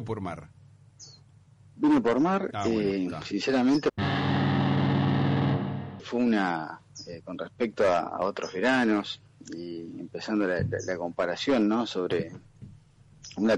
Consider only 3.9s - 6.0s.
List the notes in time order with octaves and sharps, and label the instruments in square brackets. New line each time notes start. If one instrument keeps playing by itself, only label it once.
[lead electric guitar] G2 C#3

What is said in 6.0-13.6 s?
fue una, eh, con respecto a, a otros veranos y empezando la, la- la comparación, ¿no? Sobre una